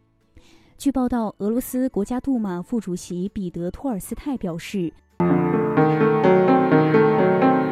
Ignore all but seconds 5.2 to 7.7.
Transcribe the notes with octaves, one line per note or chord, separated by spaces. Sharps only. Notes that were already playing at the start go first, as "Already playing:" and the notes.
Already playing: F2 F3
D3
A3
D#3
A3
F#3
C4
D#3
A3
F#3
C4